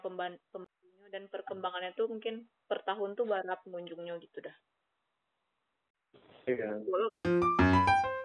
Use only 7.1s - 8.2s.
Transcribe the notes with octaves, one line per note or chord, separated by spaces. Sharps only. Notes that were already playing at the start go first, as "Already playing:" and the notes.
F3
D6
F#2
B5
G5
C5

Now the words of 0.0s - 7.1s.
pemban pembantunya dan perkembangannya tuh mungkin per tahun tuh bara pengunjungnya gitu dah. Iya. Dulu